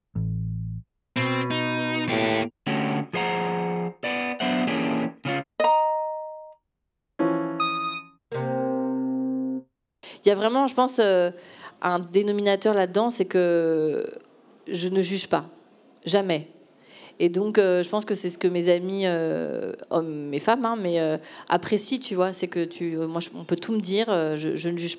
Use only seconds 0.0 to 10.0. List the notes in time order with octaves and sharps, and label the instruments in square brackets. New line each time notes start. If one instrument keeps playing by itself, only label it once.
[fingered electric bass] A1
[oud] B2 [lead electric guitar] C4
[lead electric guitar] D#4
[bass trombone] A2 [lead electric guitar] A#3 G4
[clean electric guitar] D3 A3 C#4 F#4 G4
F3 G#4 C5 F#5 A#5
B3 D5
F#3 B3 D4 C5 E5 F#5
E3 A#3 C#4 D4 G4 G#4
C#3 C#4 F4
[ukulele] D#5 A#5
[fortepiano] E3 F3 C#4
[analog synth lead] D#6
[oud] C3 A#3